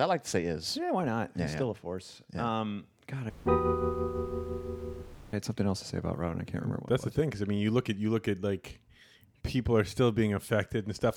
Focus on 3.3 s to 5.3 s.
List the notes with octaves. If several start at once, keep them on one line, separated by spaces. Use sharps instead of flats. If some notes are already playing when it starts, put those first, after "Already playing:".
E2 A#3 F#4 G4 B4 D#6